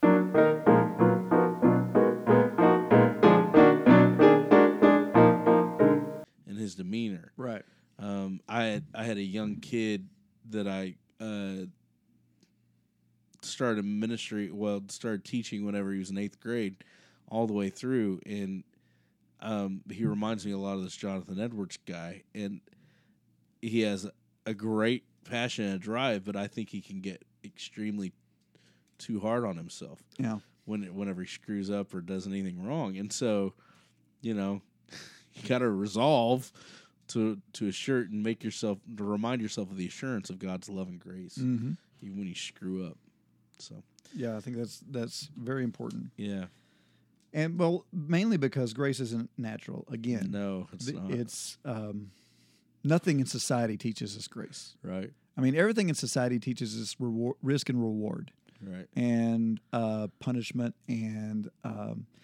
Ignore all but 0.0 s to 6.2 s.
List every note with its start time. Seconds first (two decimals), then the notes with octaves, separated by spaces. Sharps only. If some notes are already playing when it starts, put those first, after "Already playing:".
0.03 F#3 A#3 D4
0.34 D#3 A#3 D#4 A#4
0.66 A#2 F3 G#3 D#4 A#4
0.98 A#2 F#3 B3 F4
1.31 F3 B3 D#4 F#4 A#4
1.62 B2 F#3 D4 F4
1.95 G#3 B3 D#4 F#4 A#4
2.27 A#2 G#3 B3
2.58 F3 A#3 D#4 F#4
2.91 A#2 G#3 B3 D#4
3.23 D3 F3 G#3 D4 G#4
3.54 D#3 A#3 D4 F#4
3.86 B2 F#3 D4
4.19 D#3 A#3 D4 G#4
4.51 G#3 D4 F#4 A#4
4.82 G#3 D4 G#4
5.14 A#2 F3 A#3 D#4
5.46 F3 A#3 D#4
5.79 D3 G#3 D#4 A#4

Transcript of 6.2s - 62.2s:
and his demeanor. Right. Um, I had I had a young kid that I uh, started ministry. Well, started teaching whenever he was in eighth grade, all the way through, and um, he reminds me a lot of this Jonathan Edwards guy, and he has a great passion and drive, but I think he can get extremely too hard on himself Yeah. when whenever he screws up or does anything wrong. And so, you know, you got to resolve to to assure and make yourself to remind yourself of the assurance of God's love and grace, even when you screw up. So Yeah. I think that's that's very important. yeah, And well, mainly because grace isn't natural. Again, no, it's The- not it's um, nothing in society teaches us grace. right, I mean, everything in society teaches us reward, risk and reward, right, and uh, punishment, and um,